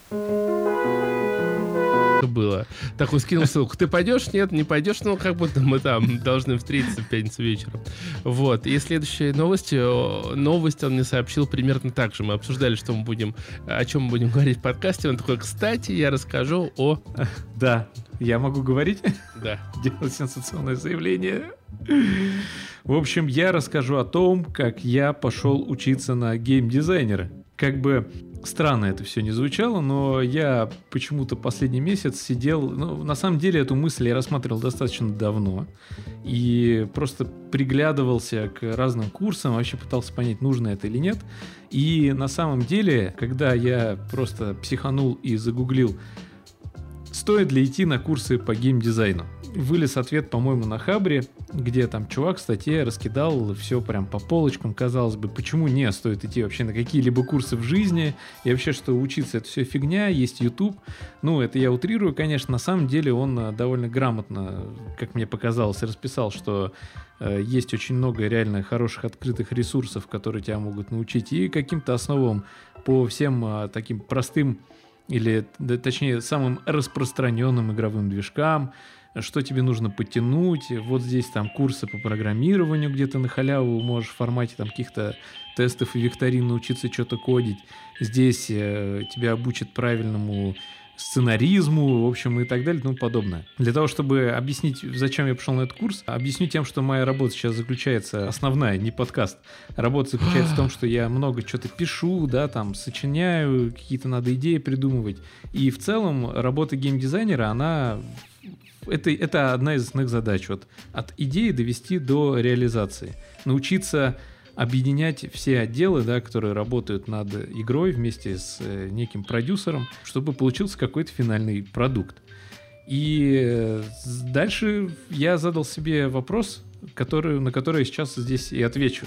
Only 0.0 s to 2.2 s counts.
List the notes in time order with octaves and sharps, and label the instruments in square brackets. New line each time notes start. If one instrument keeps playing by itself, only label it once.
[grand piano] G#3
G#3
F4
[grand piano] G#4 [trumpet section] B4
[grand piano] B2
G#4
G#3
F3
G#3
[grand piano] F4 [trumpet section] B4
[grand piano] B2